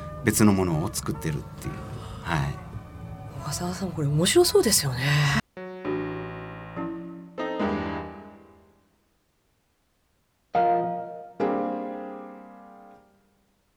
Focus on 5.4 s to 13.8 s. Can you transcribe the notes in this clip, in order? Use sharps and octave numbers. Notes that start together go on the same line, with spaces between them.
F#3
A1 D4 F#4 G4
F3 C#4 E4
C4 D#4 A4
E2 G2 G#3 D4 E4 G4 A#4
F3 A#4 D#5 F5
G3 A#3 C4 D4 G4 G#4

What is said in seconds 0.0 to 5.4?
別のものを作ってるっていう。はい。小笠原さんこれ面白そうですよね。